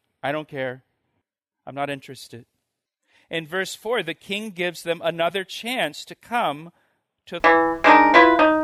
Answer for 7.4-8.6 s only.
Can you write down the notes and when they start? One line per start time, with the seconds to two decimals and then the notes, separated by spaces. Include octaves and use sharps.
7.44 E3
7.84 G#3 D4 D#4 A#4
8.14 E4 F4 B4
8.39 D#4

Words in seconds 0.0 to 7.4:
I don't care. I'm not interested. In verse 4, the king gives them another chance to come to